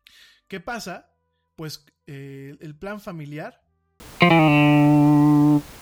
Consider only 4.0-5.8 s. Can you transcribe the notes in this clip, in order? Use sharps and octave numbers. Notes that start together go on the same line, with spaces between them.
F3
E3
D#3
D3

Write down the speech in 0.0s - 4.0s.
¿Qué pasa? Pues eh, el plan familiar,